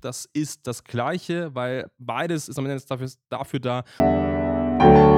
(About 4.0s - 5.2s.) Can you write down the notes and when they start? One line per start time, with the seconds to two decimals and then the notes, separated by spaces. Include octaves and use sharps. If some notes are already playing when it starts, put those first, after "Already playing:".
Already playing: E2 D3 G3 E5 F#5
4.80 D2 D3 F#3 A3 G5
4.95 A5